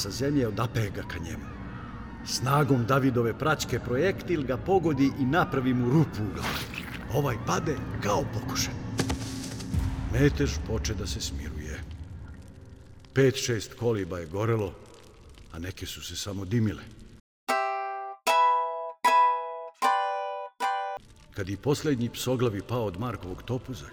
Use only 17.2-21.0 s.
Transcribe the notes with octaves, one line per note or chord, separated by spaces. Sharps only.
G4 C5 E5
B4 E5 G#5 B5
B4 E5 G#5 B5
B4 D5 G5 C6
B4 D5 G5 C6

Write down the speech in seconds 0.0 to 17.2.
sa zemlje od ga ka njemu. Snagom Davidove pračke projektil ga pogodi i napravi mu rupu u glavi. Ovaj pade kao pokušen. Metež poče da se smiruje. Pet, šest koliba je gorelo, a neke su se samo dimile.